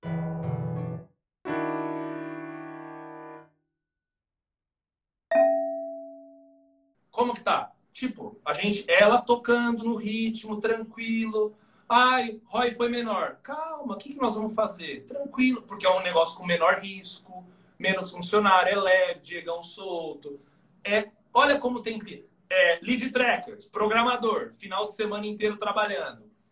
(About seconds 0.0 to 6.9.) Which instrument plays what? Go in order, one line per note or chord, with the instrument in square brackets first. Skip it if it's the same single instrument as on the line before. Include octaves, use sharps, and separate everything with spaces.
[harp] F#1 C#2 E3 B4
F#2 B2 D3
C#4 D4
[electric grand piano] D#3 D4 E4 F#4
[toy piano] C#4 E5